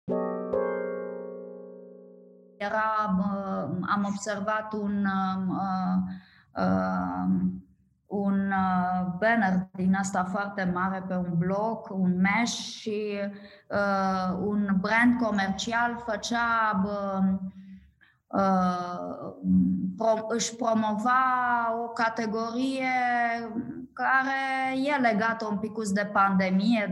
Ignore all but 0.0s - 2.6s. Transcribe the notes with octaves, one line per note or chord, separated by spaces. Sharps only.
F#3 B3 G4 A4 C#5 D#5
G#4 A#4 C5 C#5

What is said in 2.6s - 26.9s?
era, uh, am observat un uh, un uh, banner din asta foarte mare pe un blog, un mesh și uh, un brand comercial făcea uh, uh, pro, își promova o categorie care e legată un pic de pandemie,